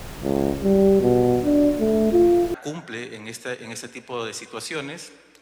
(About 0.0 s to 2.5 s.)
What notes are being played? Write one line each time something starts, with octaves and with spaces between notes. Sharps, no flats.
C#2
G3
B2
D4
A3
F4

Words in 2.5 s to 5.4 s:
cumple en este, en este tipo de situaciones,